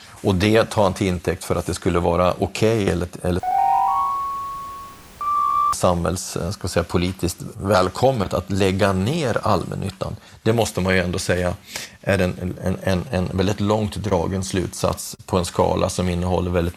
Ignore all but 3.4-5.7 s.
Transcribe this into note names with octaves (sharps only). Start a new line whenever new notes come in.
F#5
G5
A#5
B5
C#6
D6
C#6
D6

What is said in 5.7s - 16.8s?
samhällspolitiskt välkommet att lägga ner allmännyttan. Det måste man ju ändå säga är en, en, en, en väldigt långt dragen slutsats på en skala som innehåller väldigt